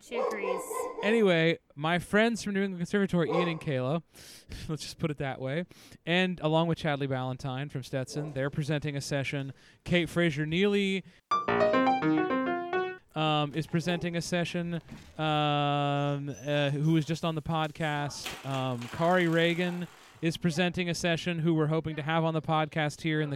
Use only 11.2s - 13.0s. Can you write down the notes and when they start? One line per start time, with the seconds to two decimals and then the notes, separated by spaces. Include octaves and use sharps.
11.31 D6
11.48 A#1
11.60 D#5
11.73 C4
11.86 G5
12.02 D#3
12.17 F#4
12.30 C4
12.46 F4
12.73 F#4